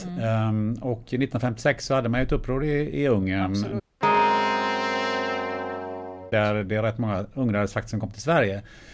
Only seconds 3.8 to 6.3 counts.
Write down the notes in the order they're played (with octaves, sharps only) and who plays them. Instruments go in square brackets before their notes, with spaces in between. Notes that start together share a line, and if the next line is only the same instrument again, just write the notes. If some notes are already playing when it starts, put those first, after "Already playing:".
[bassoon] F#2 [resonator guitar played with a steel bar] G#3 [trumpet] C4 [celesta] A#5